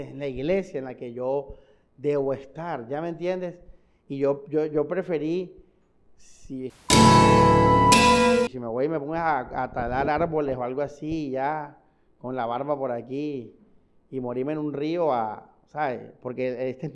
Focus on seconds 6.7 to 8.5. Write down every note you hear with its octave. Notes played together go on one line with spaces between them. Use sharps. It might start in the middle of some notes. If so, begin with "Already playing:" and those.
D1 C#3 E3 A4 B5
A#3 B4 E7